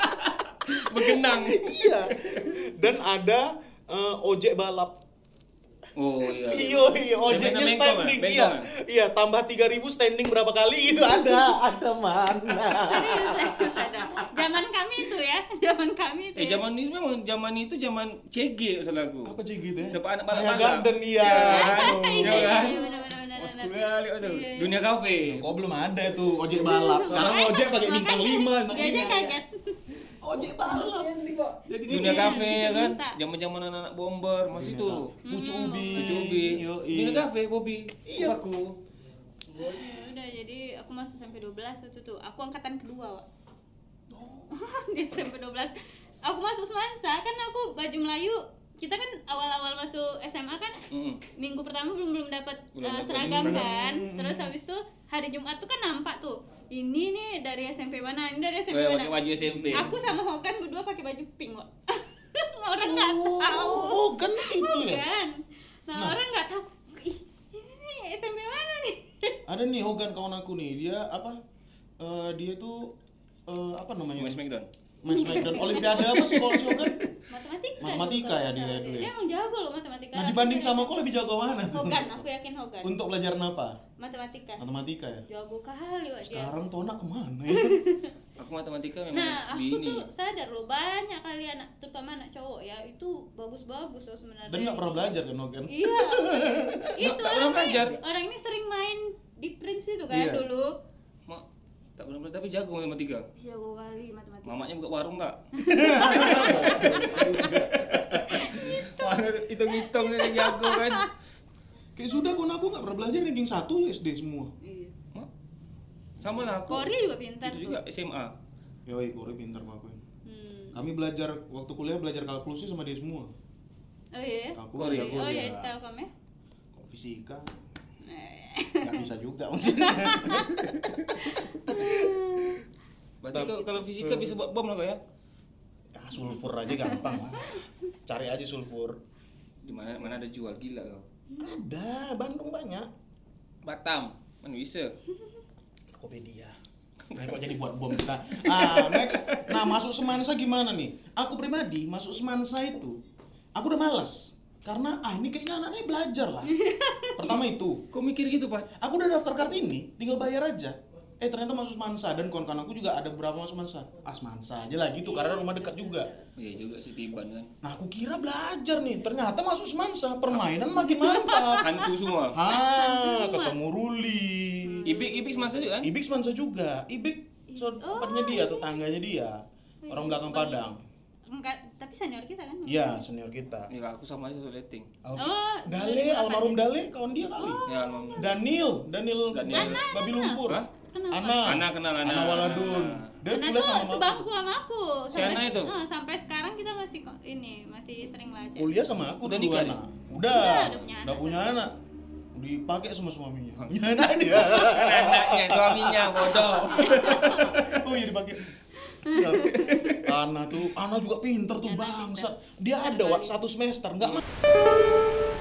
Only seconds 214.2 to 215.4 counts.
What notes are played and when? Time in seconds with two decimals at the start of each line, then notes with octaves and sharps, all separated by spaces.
214.44 D5
214.55 G#4
214.66 A4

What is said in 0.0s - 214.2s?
Begenang. iya. Dan ada eh, ojek balap. Oh iya. Iya, iya, ojeknya standing. Bengkong, Iya, ah? iya, tambah 3000 standing berapa kali itu ada, ada mana? Serius ada. Zaman kami itu ya, zaman kami itu. Eh ya. zaman ini memang zaman itu zaman CG salah aku. Apa sih gitu ya? Depan anak balap Garden iya. Iya kan? Iya Iya, iya, kali itu. Iya. Dunia kafe. Kok belum ada tuh ojek balap? Sekarang ojek pakai bintang 5. Dia aja kaget. Ojek balap. Jadi dunia kafe ya kan? Minta. Zaman-zaman anak-anak bomber masih itu. Pucu ubi. Lucu ubi. Dunia kafe Bobby. Iya. Aku. Udah jadi aku masuk sampai 12 waktu itu. Aku angkatan kedua, Wak. Oh. Di SMP 12. Aku masuk Semansa kan aku baju Melayu. Kita kan awal-awal masuk SMA kan Mm-mm. minggu pertama belum belum dapat uh, seragam kan. Terus habis itu hari Jumat tuh kan nampak tuh. Ini nih dari SMP mana? Ini dari SMP Oh, ya, mana? pakai baju SMP. Aku sama Hogan berdua pakai baju pink, Wak. orang nggak Oh, tahu. oh, kan itu ya. Kan. Nah, Nah. orang nggak tahu. Ih, ini SMP mana nih? Ada nih Hogan kawan aku nih, dia apa? Eh, dia tuh eh, apa namanya? Mas Smackdown. Main Smackdown Olimpiade apa sih kalau si Hogan? Matematika. Matematika ya kalau dia dulu ya? Dia emang jago loh matematika. Nah dibanding sama kau lebih jago mana tuh? Hogan, aku yakin Hogan. Untuk pelajaran apa? Matematika. Matematika ya. Jago kali Wak dia. Sekarang Tona ke mana ya? Aku matematika memang Nah, aku ini. tuh sadar loh banyak kali anak terutama anak cowok ya itu bagus-bagus loh sebenarnya. Dan nggak pernah belajar kan Hogan? Iya. itu orang belajar. Ini, orang ini sering main di Prince itu kan Iya. dulu. Mak, tak pernah belajar tapi jago matematika. Jago kali matematika. Mamanya buka warung enggak? Hitung-hitung ini jago kan. Kayak sudah kon aku nggak pernah belajar ranking 1 SD semua. Iya. Sama lah aku. Kori juga pintar Itu tuh. juga SMA. Yoi, Kori pintar kok aku. Hmm. Kami belajar waktu kuliah belajar kalkulus sama dia semua. Oh iya. Kalkulus Kori. jago Oh iya Telkom ya. Kalau fisika. Nggak bisa juga maksudnya. Berarti Tapi- kalau, fisika bisa buat bom lah kau ya? Ya, sulfur aja gampang lah. Cari aja sulfur. Di mana mana ada jual gila kau. Ada, Bandung banyak. Batam, mana bisa? Tokopedia. Nah, kok jadi buat bom kita. Ah, next. Nah, masuk Semansa gimana nih? Aku pribadi masuk Semansa itu, aku udah malas. Karena ah ini kayaknya anaknya belajar lah. Pertama itu, Kau mikir gitu, Pak? aku udah daftar Kartini, tinggal bayar aja. Eh ternyata masuk Semansa dan kawan-kawan aku juga ada beberapa masuk Semansa. Ah Semansa aja lah gitu karena rumah dekat juga. Iya juga sih Tiban kan. Nah aku kira belajar nih, ternyata masuk Semansa, permainan makin mantap. Hantu semua. Ah, ketemu Ruli. Ibik ibik semasa juga kan? Ibik Semansa juga. Ibik so, tempatnya dia, tetangganya dia. Orang belakang Padang. Enggak, tapi senior kita kan. Iya, senior kita. Ya aku sama dia satu letting. Oke. Oh, Dale, almarhum Dale, kawan dia kali. Ya almarhum. Daniel, Daniel, Daniel. Babi Lumpur. Hah? kenapa? Ana. Ana kenal Ana. Ana Waladun. Dia Ana kuliah tuh sama aku. sebangku sama aku. Si Ana itu? eh, sampai sekarang kita masih kok ini masih sering belajar. Kuliah sama aku Udah nikah Ana. nih? Udah. Udah, udah punya Udah anak punya sekarang. anak. Dipakai sama suaminya. Punya anak dia. Anaknya, suaminya, bodoh. oh iya dipakai. Siap. Ana tuh, Ana juga pinter tuh bangsat. pinter. Dia ada Pinter wak satu semester nggak Hmm.